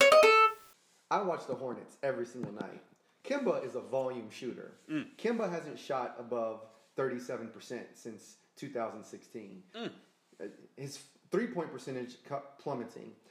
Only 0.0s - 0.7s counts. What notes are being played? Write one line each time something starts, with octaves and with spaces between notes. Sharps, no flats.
C#5
D#5
A4